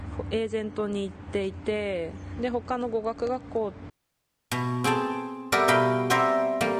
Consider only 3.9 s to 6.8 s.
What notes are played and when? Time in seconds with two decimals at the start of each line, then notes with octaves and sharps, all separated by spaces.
4.51 B2
4.84 C4 G#4 G5 A5
5.52 G3 B3 G4 A#4 D5 E5
5.68 B2 D#5 F5 G5 B5
6.10 B3 C4 C5 D5 E5 A#5
6.61 G3 A#3